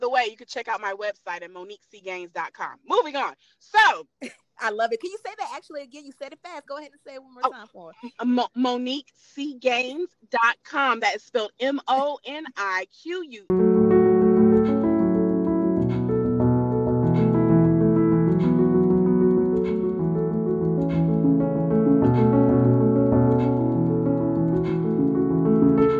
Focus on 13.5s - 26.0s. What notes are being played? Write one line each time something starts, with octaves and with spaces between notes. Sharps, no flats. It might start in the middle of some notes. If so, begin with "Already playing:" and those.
Already playing: F#3 F#4
A3
A2
F#4
F#3
A3
A2
A4
C#4
E4
F#3
A4
C#4
E4
F#3
B2
B3
A4
B2
B2
B3
A4
B2
E3
A3
E4
E3
E3
A3
E4
E3
F#3
B3
F#4
F#3
F#3
B3
F#4
F#3
A4
A3
F#4
E3
A4
A3
F#4
E3
C#4
E3
A3
C#3
C#4
E3
A3
C#3
B2
A3
C#4
B2
B2
A3
C#4
B2
A4
C#4
E4
E3
A4
C#4
E4
E3
F#4
E3
A3
C#3
F#4
E3
A3
C#3
A4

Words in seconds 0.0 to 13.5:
the way, you can check out my website at moniquecgaines.com. Moving on. So. I love it. Can you say that actually again? You said it fast. Go ahead and say it one more oh, time for me. Mo- MoniqueCgaines.com. That is spelled M O N I Q U